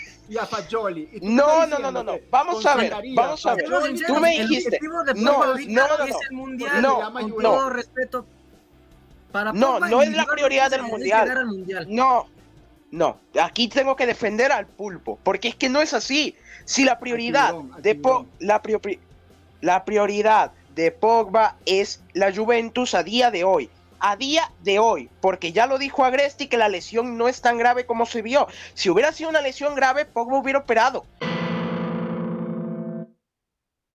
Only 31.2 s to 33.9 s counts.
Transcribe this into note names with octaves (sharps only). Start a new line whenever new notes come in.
E3 F3 A3 A#3 B4 C5